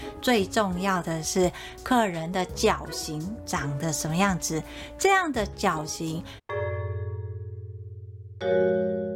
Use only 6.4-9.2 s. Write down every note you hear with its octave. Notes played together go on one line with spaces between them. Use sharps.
F#2 A2 G#4 D5
F3 G#3 F#4 G4 A#4 C#5